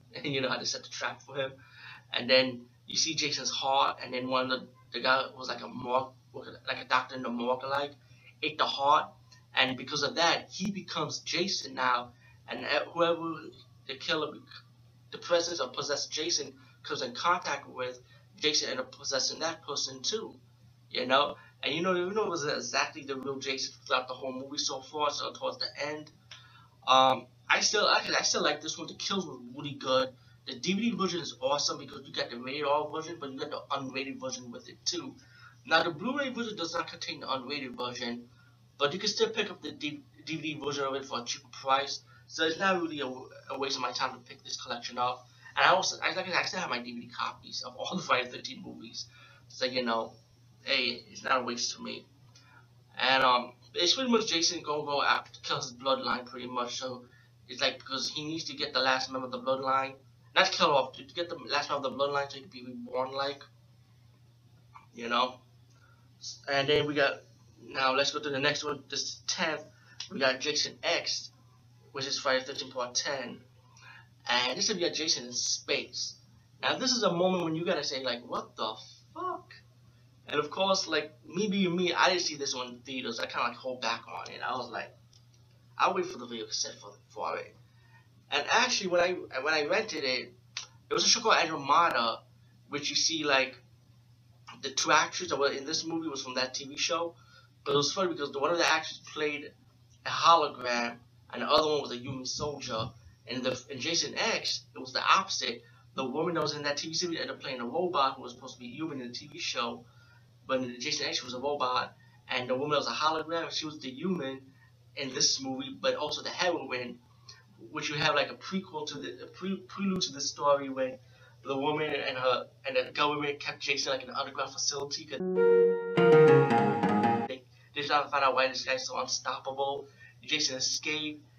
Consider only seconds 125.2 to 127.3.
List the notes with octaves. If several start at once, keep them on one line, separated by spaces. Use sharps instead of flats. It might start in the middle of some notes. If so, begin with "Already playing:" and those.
Already playing: F#3
A#4
F3 A#4
D#3
C#3
A#2
G#2
F#2
G#2
A#2